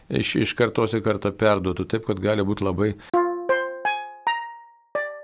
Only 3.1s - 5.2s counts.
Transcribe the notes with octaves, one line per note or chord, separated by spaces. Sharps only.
F4
C5
G#5
A#5
D5